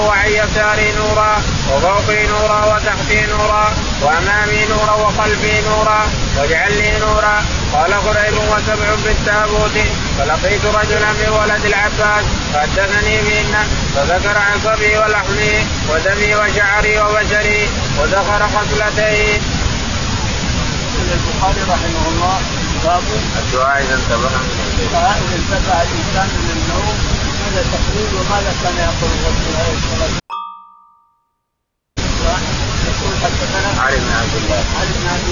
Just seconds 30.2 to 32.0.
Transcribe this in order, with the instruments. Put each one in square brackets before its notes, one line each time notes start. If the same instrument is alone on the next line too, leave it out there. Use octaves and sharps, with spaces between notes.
[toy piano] A#5 B5 D6 D#6